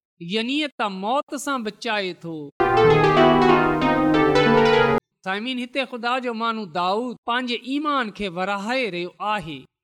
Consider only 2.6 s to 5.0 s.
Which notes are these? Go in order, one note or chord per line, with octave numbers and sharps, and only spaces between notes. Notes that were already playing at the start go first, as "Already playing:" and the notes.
Already playing: A#2 B3 F4 G4
A4
D#3
G#4
G4
B3 E4 F#4
F#4
D#3 D#4 F4
C4 D#4
D3 G4 A4
A4 B4
A#3
A#4
B4
G#4 A#4
C#3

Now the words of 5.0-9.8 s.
साइमिन हिते ख़ुदा जो माण्हू दाऊद पंहिंजे ईमान खे वराए रहियो आहे